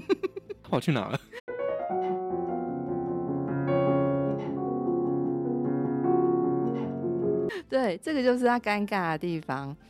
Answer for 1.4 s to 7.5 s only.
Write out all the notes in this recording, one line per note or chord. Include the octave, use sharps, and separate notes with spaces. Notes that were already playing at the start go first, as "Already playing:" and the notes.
B4
C#5
D#5
F5
F#3 F#5
F#3
F2
B3 F5
C#3
F2
F2
C#3
C#3
F2 C#5
C#3
F2
G#3
C#3
F#4
B3
F3
C#3
C#3
B3
C#3
C#3
F3 F#4
F3
C#3
A#3
F#2
F3
F#2 G#4